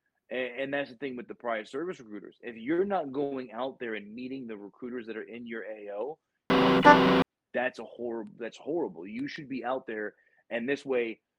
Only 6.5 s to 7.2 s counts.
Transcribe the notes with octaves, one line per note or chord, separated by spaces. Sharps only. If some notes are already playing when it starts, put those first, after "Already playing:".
Already playing: F#3 C4 G4 B4
F#3 C4 D4 G4 B4